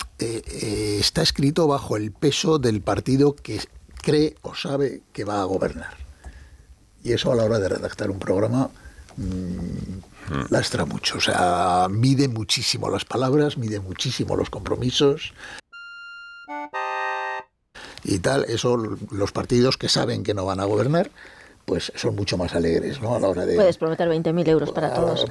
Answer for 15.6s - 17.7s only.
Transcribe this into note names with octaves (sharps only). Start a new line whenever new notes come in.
F6
D4 F#5
G4 C5 D#5 A5 A#5 D#6